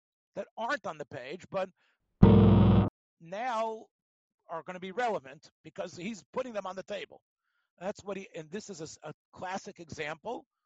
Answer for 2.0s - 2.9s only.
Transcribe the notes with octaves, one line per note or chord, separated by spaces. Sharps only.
B1 G#2 F3 G3 A3 A#4